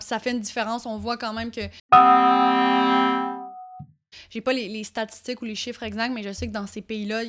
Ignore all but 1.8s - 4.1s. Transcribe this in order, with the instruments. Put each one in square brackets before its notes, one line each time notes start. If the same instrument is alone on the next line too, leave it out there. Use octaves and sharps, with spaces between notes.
[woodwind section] G3 A#3 C4 [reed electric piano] F#5 D#6 E6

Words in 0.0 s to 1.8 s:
Puis ça fait une différence. On voit quand même que